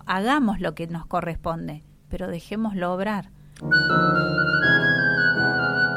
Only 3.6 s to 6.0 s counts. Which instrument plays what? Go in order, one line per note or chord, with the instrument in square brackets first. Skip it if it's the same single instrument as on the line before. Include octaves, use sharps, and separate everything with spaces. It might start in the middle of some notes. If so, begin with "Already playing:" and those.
Already playing: [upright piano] D#2 D3 F3 A#3 D#4
[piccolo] F#6
[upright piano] D#2 D3 F3 A#3 D#4 [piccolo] E6
[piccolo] F6
F#6
F6
F#6
[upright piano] E2 C3 E3 G#3 [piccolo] G#6
[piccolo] G#6
G6
F#6
[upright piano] E2 C3 E3 G#3 [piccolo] F#6
[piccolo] F6
F#6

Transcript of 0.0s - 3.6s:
Hagamos lo que nos corresponde, pero dejémoslo obrar.